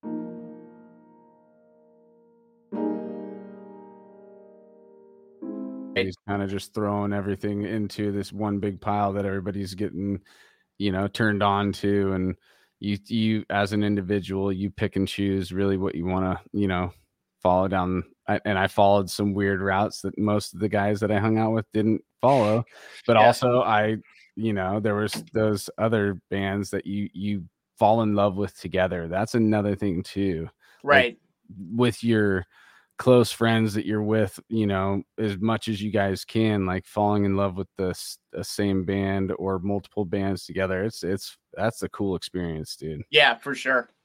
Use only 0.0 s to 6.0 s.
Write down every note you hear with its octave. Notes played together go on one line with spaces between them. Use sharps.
F3 A#3 D#4
G3 A#3 D#4 G#4
G#3 C4 E4